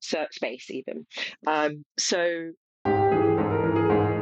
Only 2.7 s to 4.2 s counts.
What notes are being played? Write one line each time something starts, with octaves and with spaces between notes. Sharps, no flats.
G#2 G4
E3 G#4
G#2 A4
A#4
E3 A#4
G#4
G#2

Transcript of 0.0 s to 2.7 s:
space even. Um, so